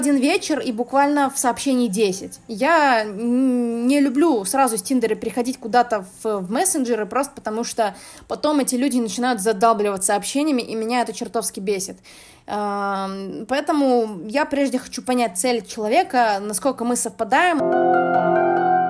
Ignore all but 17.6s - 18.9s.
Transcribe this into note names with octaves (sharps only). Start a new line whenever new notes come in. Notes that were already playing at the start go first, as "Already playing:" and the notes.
Already playing: C3 F3
F#5
F5
C3 F3 F#5
G5
F#5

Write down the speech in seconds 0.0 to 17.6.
один вечер и буквально в сообщении 10. Я не люблю сразу с Тиндера переходить куда-то в, в мессенджеры, просто потому что потом эти люди начинают задалбливать сообщениями, и меня это чертовски бесит. Поэтому я прежде хочу понять цель человека, насколько мы совпадаем